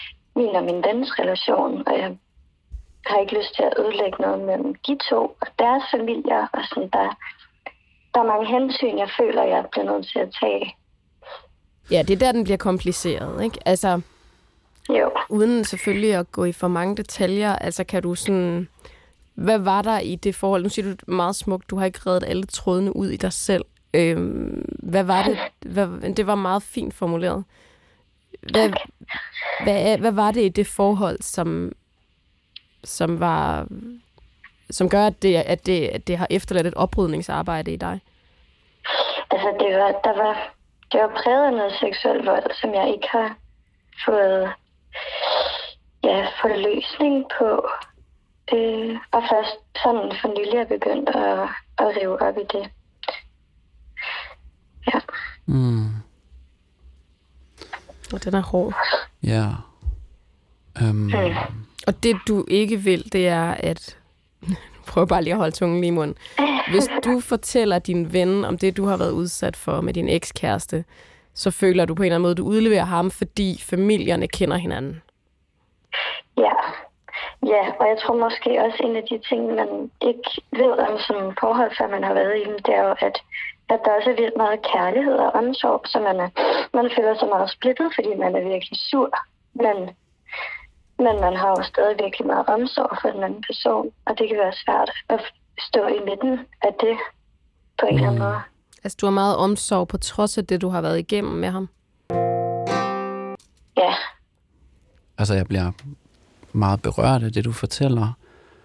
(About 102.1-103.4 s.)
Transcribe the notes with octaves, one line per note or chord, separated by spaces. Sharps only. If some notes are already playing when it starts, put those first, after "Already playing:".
Already playing: A#2 F3 C4
G3 C4 G4